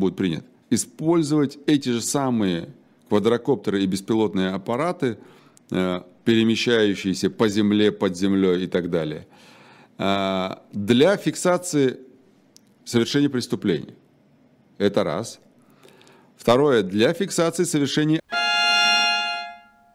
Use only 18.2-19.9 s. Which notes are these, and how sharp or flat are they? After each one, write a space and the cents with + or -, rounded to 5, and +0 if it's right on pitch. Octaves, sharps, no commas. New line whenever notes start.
F5 +0 G#5 +10